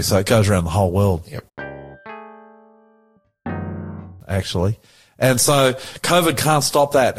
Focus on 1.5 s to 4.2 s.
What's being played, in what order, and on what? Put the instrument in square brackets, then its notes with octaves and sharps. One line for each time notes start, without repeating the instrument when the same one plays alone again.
[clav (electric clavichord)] C#2 G4 [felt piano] D5 G6
[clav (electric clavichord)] A3 G#4
[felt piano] G#1 C#2 [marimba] F#2 [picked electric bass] F3 A#3 [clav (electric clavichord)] F#3 D#4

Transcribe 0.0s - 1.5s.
So it goes around the whole world, Yep.